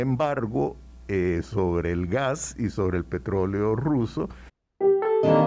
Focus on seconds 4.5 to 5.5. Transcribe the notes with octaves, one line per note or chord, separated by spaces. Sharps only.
G4
A4
C3 D#3 E3 A#3 D4 D#5